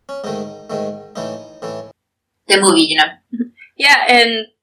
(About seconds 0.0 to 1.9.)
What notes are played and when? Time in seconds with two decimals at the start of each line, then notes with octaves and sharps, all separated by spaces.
0.09 C#4
0.24 G#2 D#3 A3 D#4
0.70 G#2 D#3 A3
1.16 A2 E3 A3 D#4
1.62 A2 E3 A3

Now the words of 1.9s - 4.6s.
the movie, you know. Yeah, and